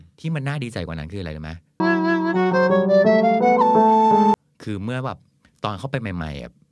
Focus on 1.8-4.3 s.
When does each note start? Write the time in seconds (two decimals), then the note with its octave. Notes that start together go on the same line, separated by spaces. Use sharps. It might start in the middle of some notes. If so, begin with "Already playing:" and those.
Already playing: F#3 E4
2.33 F#3 F#4
2.51 F#3 C5
2.69 G3 C#5
2.87 D5
3.04 A3 E5
3.22 F5
3.40 B3 F#5
3.57 C6
3.61 A5
3.75 A3
4.11 G#3